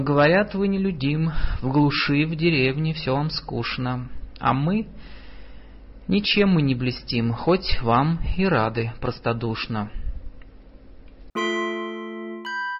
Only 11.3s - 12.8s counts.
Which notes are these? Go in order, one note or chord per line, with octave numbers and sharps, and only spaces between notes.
A3 F4 A4 C6 B6 D7
B5 G6